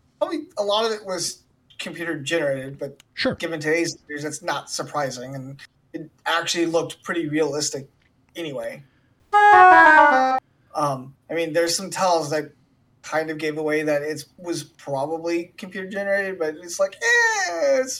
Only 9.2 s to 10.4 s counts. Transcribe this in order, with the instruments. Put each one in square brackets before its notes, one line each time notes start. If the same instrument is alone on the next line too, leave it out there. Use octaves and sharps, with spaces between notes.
[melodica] G#4
F#4
E4
D#4
D4
C4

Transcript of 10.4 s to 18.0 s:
Um, I mean, there's some tells that kind of gave away that it was probably computer generated, but it's like, eh, it's